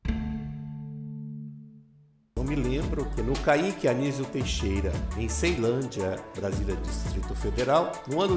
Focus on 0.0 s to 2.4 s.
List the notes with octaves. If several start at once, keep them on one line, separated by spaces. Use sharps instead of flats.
D3 A3